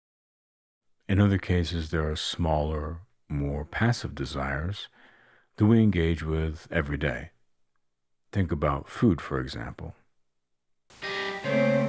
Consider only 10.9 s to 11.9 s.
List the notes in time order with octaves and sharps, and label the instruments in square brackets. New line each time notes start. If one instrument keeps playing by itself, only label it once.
[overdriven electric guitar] G3 D#5 [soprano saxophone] G4
[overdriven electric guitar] C#3 [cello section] A3 A#3 C4 [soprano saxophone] C5 [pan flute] C#5